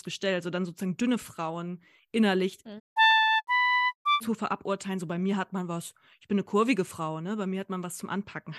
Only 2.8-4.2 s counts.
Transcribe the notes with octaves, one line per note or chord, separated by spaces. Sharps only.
A5
B5
D6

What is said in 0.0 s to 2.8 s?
Gestell. Also dann sozusagen dünne Frauen innerlich mhm.